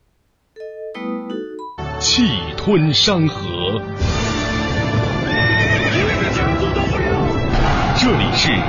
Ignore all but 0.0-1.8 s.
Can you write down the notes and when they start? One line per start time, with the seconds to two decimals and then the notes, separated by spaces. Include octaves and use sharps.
0.56 A4 D#5
0.94 G3 A3 B3 E4 B4 D#6
1.30 D#4 F#4 A4
1.59 B5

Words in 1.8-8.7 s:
气吞山河。这里是